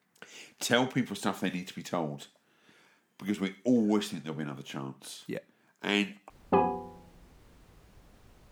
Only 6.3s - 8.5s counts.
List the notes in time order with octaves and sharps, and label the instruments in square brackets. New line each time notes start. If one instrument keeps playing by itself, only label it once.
[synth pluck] F#2 F3 B3 G4 G#5 B5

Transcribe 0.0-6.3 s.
Tell people stuff they need to be told, because we always think there'll be another chance. Yeah. And